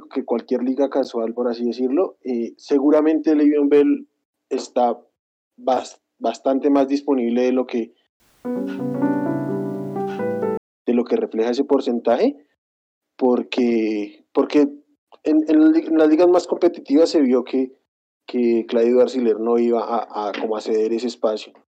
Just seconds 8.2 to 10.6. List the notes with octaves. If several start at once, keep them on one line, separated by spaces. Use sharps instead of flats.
B3
G3 C#4
C#3 B3
C#4
G3 D4
C#3 E4
G3
C#3
G3 G4
A2 B4
G3 A4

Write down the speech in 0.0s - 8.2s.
que cualquier liga casual, por así decirlo, eh, seguramente Le'Veon Bell está bastante más disponible de lo que,